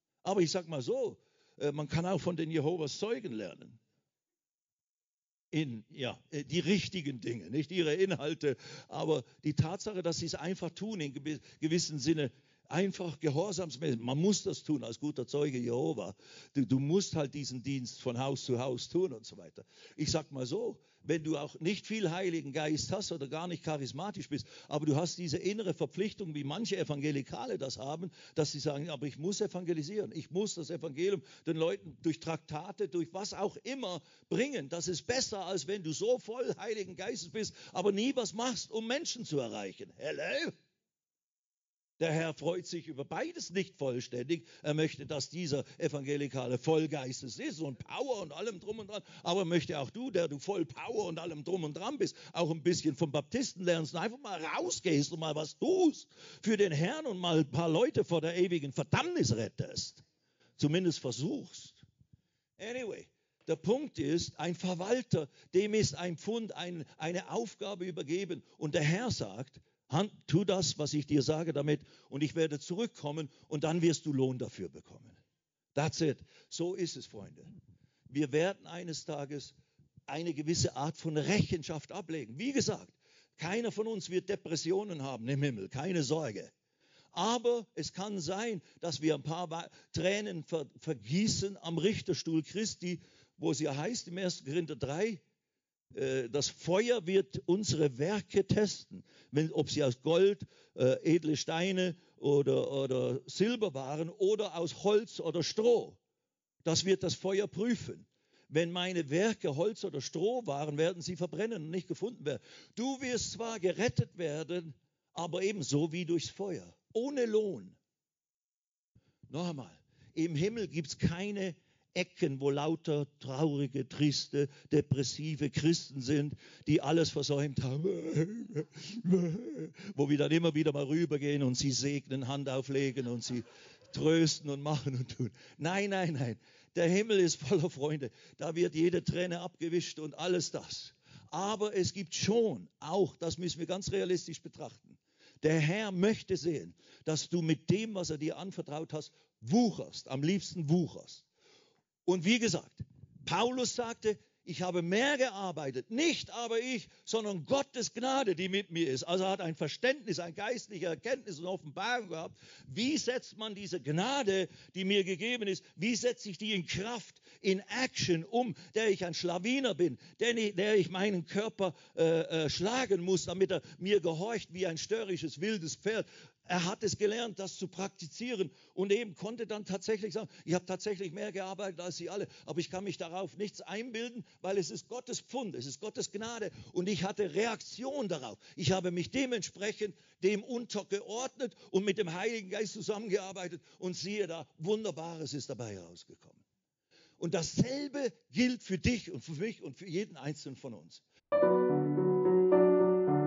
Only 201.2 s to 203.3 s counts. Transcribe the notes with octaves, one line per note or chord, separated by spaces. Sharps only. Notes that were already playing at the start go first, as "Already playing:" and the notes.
D5
F#3 B3 B4
D3
F#3
F#3
F#3 D4 D5
F#3
D3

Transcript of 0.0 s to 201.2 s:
Aber ich sag mal so, äh, man kann auch von den Jehovas Zeugen lernen. In, ja, äh, die richtigen Dinge, nicht ihre Inhalte, aber die Tatsache, dass sie es einfach tun, in gewissem Sinne, einfach gehorsamsmäßig. Man muss das tun als guter Zeuge Jehova. Du, du, musst halt diesen Dienst von Haus zu Haus tun und so weiter. Ich sag mal so, wenn du auch nicht viel Heiligen Geist hast oder gar nicht charismatisch bist, aber du hast diese innere Verpflichtung, wie manche Evangelikale das haben, dass sie sagen, aber ich muss evangelisieren. Ich muss das Evangelium den Leuten durch Traktate, durch was auch immer bringen. Das ist besser, als wenn du so voll Heiligen Geistes bist, aber nie was machst, um Menschen zu erreichen. Hello? Der Herr freut sich über beides nicht vollständig. Er möchte, dass dieser Evangelikale voll Geistes ist und Power und allem drum und dran. Aber möchte auch du, der du voll Power und allem drum und dran bist, auch ein bisschen vom Baptisten lernst und einfach mal rausgehst und mal was tust für den Herrn und mal ein paar Leute vor der ewigen Verdammnis rettest. Zumindest versuchst. Anyway, der Punkt ist, ein Verwalter, dem ist ein Pfund, ein, eine Aufgabe übergeben. Und der Herr sagt, tu das, was ich dir sage damit und ich werde zurückkommen und dann wirst du Lohn dafür bekommen. That's it. So ist es, Freunde. Wir werden eines Tages eine gewisse Art von Rechenschaft ablegen. Wie gesagt, keiner von uns wird Depressionen haben im Himmel, keine Sorge. Aber es kann sein, dass wir ein paar Tränen vergießen am Richterstuhl Christi, wo es ja heißt im 1. Korinther 3, äh, das Feuer wird unsere Werke testen, wenn, ob sie aus Gold, äh, edle Steine oder, oder Silber waren oder aus Holz oder Stroh. Das wird das Feuer prüfen. Wenn meine Werke Holz oder Stroh waren, werden sie verbrennen und nicht gefunden werden. Du wirst zwar gerettet werden, aber ebenso wie durchs Feuer, ohne Lohn. Noch einmal, im Himmel gibt's keine Ecken, wo lauter traurige, triste, depressive Christen sind, die alles versäumt haben, wo wir dann immer wieder mal rübergehen und sie segnen, Hand auflegen und sie trösten und machen und tun. Nein, nein, nein. Der Himmel ist voller Freunde. Da wird jede Träne abgewischt und alles das. Aber es gibt schon auch, das müssen wir ganz realistisch betrachten. Der Herr möchte sehen, dass du mit dem, was er dir anvertraut hast, wucherst, am liebsten wucherst. Und wie gesagt, Paulus sagte, ich habe mehr gearbeitet, nicht aber ich, sondern Gottes Gnade, die mit mir ist. Also er hat ein Verständnis, ein geistliche Erkenntnis und Offenbarung gehabt. Wie setzt man diese Gnade, die mir gegeben ist, wie setze ich die in Kraft, in Action um, der ich ein Schlawiner bin, der, der ich meinen Körper äh, äh, schlagen muss, damit er mir gehorcht wie ein störrisches, wildes Pferd. Er hat es gelernt, das zu praktizieren und eben konnte dann tatsächlich sagen, ich habe tatsächlich mehr gearbeitet als Sie alle, aber ich kann mich darauf nichts einbilden, weil es ist Gottes Pfund, es ist Gottes Gnade und ich hatte Reaktion darauf. Ich habe mich dementsprechend dem untergeordnet und mit dem Heiligen Geist zusammengearbeitet und siehe da, Wunderbares ist dabei herausgekommen. Und dasselbe gilt für dich und für mich und für jeden einzelnen von uns.